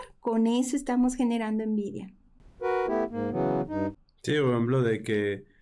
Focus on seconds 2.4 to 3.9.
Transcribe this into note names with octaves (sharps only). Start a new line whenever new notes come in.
F#4 A#4 B4
A3 B3 E4 G4
G#2 A#3
C#3 E3 F#3 B3
G2 D#4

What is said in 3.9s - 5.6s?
Sí, por ejemplo, de que